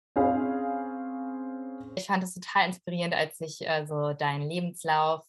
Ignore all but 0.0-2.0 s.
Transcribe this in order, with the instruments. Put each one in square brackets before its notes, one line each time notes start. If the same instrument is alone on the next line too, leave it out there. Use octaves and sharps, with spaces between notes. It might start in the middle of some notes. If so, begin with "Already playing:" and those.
[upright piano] C4 C#4 G#4 F5 B5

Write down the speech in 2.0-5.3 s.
ich fand es total inspirierend, als ich äh, so deinen Lebenslauf